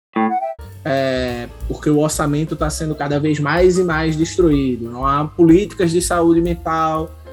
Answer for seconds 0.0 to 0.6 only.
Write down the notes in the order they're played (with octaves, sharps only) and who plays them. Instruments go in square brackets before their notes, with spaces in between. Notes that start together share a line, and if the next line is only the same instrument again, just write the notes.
[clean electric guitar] A2 [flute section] G5
[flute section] F#5
E5 G5